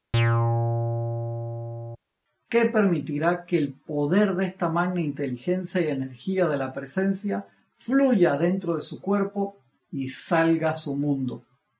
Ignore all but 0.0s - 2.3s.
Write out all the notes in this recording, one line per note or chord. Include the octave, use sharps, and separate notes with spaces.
A#2